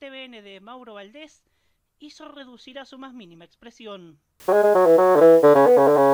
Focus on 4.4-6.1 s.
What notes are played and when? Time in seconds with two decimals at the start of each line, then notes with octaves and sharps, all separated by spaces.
4.48 F#3
4.53 G#3
4.63 G#3
4.75 F#3
4.86 E3
4.98 F#3
5.16 D3
5.20 E3
5.43 D3
5.55 C#3
5.66 B3
5.78 C#3
5.87 D3
5.97 C#3